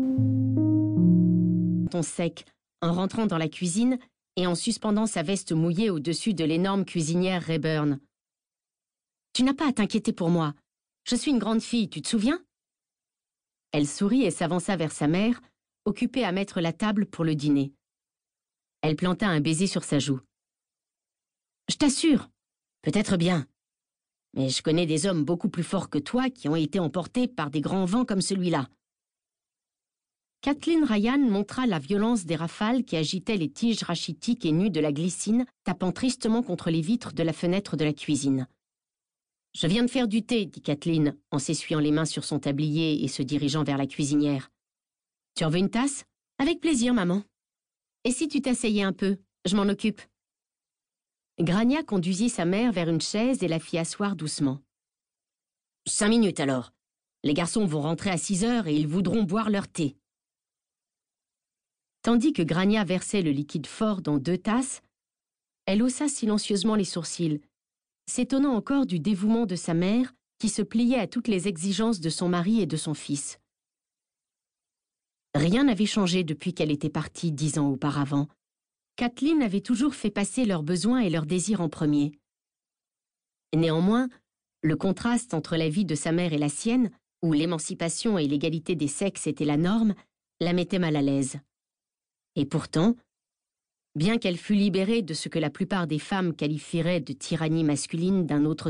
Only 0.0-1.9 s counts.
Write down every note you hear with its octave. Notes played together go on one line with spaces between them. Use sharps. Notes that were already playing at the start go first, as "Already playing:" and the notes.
Already playing: C4
A2
D#4
F3